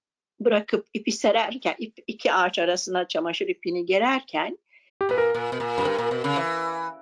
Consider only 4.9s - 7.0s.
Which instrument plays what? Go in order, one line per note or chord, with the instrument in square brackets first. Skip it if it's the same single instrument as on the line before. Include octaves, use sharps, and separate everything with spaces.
[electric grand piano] G4
[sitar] A#2 [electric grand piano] B4
[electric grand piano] A#4
[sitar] A#2
B2
A#2
F#2
[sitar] G2 [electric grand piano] A#4
[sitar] A#2
B2
C#3
E3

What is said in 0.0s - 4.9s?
bırakıp ipi sererken, ip, iki ağaç arasına çamaşır ipini gererken